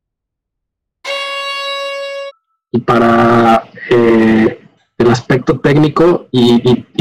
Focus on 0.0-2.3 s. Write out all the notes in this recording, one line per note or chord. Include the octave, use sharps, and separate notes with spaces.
C#5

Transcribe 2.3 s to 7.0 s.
y para eh, el aspecto técnico y,